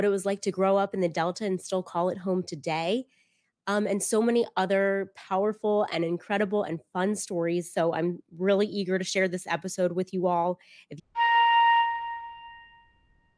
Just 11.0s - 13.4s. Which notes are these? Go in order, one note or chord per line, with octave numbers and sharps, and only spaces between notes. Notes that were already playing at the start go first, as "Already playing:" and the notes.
A#5